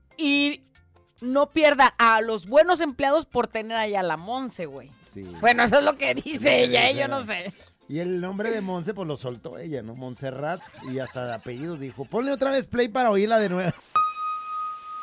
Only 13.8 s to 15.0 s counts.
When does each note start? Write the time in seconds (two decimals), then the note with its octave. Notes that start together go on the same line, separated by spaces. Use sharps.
13.96 D#6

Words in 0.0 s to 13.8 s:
y no pierda a los buenos empleados por tener ahí a la Monse, güey. Sí. Bueno, eso es lo que dice ella, eh, yo no sé. Y el nombre de Monse, pues lo soltó ella, ¿no? Montserrat. Y hasta de apellido dijo, ponle otra vez play para oírla de nuevo.